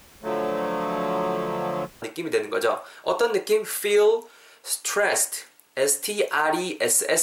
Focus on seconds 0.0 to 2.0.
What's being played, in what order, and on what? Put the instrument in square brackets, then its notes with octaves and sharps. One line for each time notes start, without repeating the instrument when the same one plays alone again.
[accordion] D3 F3 F#3 A3